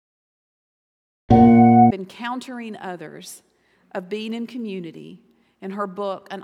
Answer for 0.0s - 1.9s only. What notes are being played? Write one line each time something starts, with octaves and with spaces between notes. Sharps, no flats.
A#2 F#5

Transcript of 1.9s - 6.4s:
encountering others, of being in community, in her book, An